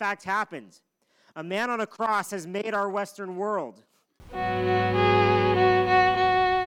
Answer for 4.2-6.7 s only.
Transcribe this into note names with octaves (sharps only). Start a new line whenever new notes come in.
G#2 F#3 B3 F#4
F#4
G#4
F#4
F#4
F#4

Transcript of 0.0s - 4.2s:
fact happened. A man on a cross has made our Western world.